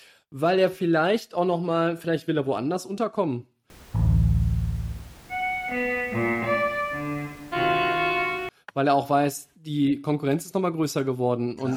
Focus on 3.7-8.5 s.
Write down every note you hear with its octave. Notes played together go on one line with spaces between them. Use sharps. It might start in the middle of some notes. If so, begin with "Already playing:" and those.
A1 D2
F#5
B3
A#2
D5
D3
C3 D#3 F4 F#4
F#4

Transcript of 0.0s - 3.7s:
weil er vielleicht auch noch mal, vielleicht will er woanders unterkommen,